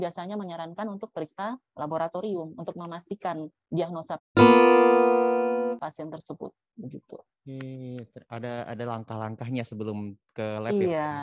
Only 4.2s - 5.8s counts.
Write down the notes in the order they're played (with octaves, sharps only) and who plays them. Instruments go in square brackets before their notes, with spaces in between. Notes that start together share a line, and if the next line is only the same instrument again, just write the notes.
[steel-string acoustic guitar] A#3 B3 F4